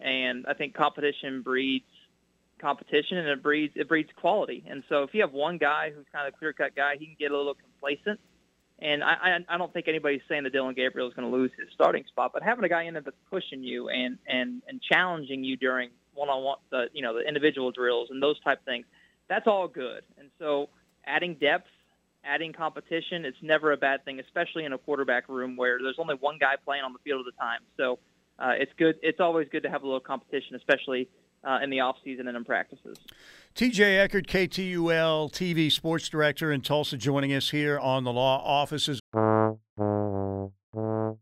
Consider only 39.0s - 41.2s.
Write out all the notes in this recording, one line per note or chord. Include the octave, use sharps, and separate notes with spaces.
A2
G#2
G2
A2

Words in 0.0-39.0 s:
And I think competition breeds competition, and it breeds it breeds quality. And so if you have one guy who's kind of a clear cut guy, he can get a little complacent. And I, I, I don't think anybody's saying that Dillon Gabriel is going to lose his starting spot, but having a guy in there that's pushing you and and and challenging you during one-on-one, the you know the individual drills and those type things. That's all good. And so adding depth, adding competition, it's never a bad thing, especially in a quarterback room where there's only one guy playing on the field at a time. So uh, it's good. It's always good to have a little competition, especially uh, in the off season and in practices. TJ Eckert, KTUL TV sports director in Tulsa, joining us here on the law offices